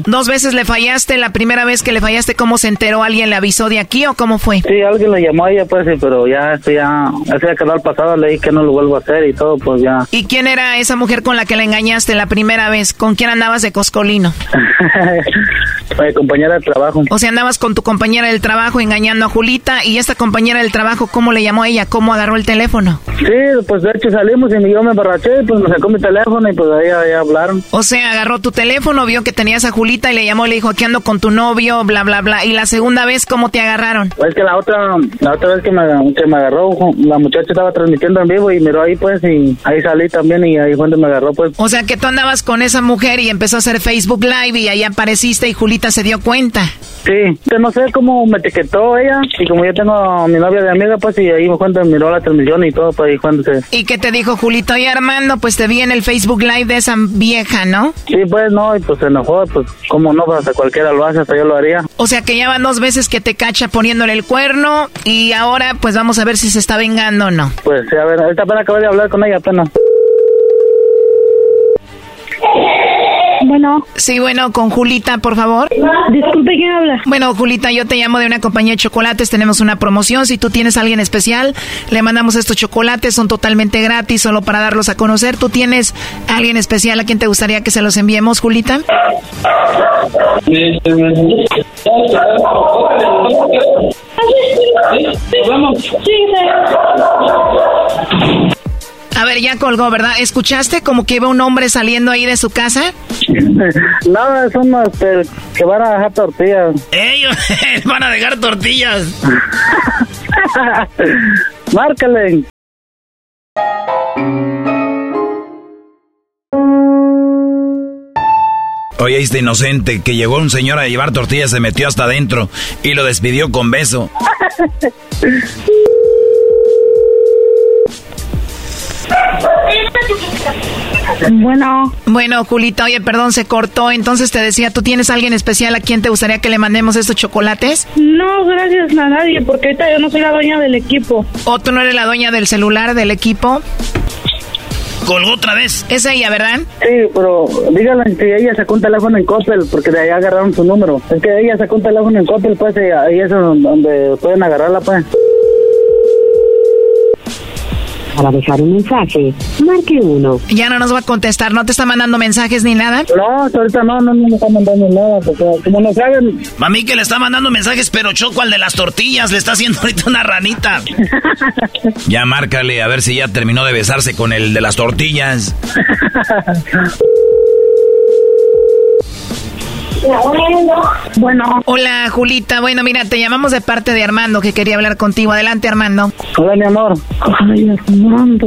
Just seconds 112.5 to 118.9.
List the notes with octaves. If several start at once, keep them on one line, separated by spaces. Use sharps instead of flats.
D#5 F5 G5 G#5
C5 E5 F#5 G#5 A5 B5
C3 C#4 D7
C#4 A4 D#5 E5 D#6 D#7
D#4 F4 G#4 C6
C#4
A5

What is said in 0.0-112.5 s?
Dos veces le fallaste, la primera vez que le fallaste, ¿cómo se enteró? ¿Alguien le avisó de aquí o cómo fue? Sí, alguien le llamó a ella, pues, sí, pero ya, esto ya, eso ya quedó al pasado, le dije que no lo vuelvo a hacer y todo, pues ya. ¿Y quién era esa mujer con la que la engañaste la primera vez? ¿Con quién andabas de coscolino? Mi compañera de trabajo. O sea, andabas con tu compañera del trabajo engañando a Julita y esta compañera del trabajo, ¿cómo le llamó a ella? ¿Cómo agarró el teléfono? Sí, pues de hecho salimos y yo me emborraché y pues me sacó mi teléfono y pues ahí, ahí hablaron. O sea, agarró tu teléfono, vio que tenías a Julita y le llamó y le dijo, aquí ando con tu novio, bla, bla, bla. ¿Y la segunda vez cómo te agarraron? Pues que la otra, la otra vez que me, que me agarró, la muchacha estaba transmitiendo en vivo y miró ahí pues y ahí salí también y ahí fue donde me agarró pues. O sea que tú andabas con esa mujer y empezó a hacer Facebook Live y ahí apareciste y Julita se dio cuenta. Sí, que no sé cómo me etiquetó ella y como yo tengo a mi novia de amiga pues y ahí fue cuando miró la transmisión y todo pues ahí cuando se... ¿Y qué te dijo Julito? Y Armando, pues te vi en el Facebook Live de esa vieja, ¿no? Sí, pues no, y pues se enojó, pues cómo no, pues hasta cualquiera lo hace, hasta yo lo haría. O sea que ya van dos veces que te cacha poniéndole el cuerno y ahora pues vamos a ver si se está vengando o no. Pues sí, a ver, ahorita apenas acabo de hablar con ella apenas. Bueno. Sí, bueno, con Julita, por favor. Disculpe, ¿quién habla? Bueno, Julita, yo te llamo de una compañía de chocolates. Tenemos una promoción. Si tú tienes a alguien especial, le mandamos estos chocolates. Son totalmente gratis, solo para darlos a conocer. ¿Tú tienes a alguien especial a quien te gustaría que se los enviemos, Julita? A ver, ya colgó, ¿verdad? ¿Escuchaste como que iba un hombre saliendo ahí de su casa? no, es uno este, que van a dejar tortillas. Ellos van a dejar tortillas. Márcale.